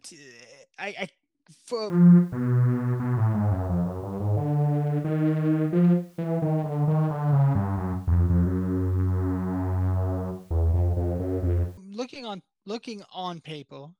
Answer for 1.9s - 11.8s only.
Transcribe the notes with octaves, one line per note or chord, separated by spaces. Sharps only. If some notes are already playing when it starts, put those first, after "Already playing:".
Already playing: F3
B2
B2
A2
G#2
F#2
F2
F#2
G2
G#2
D3
D#3
F3
E3
D#3
D3
D#3
D3
C#3
G2
F#2
E2
F2
F2
F#2
E2
F2
F2
F#2
F2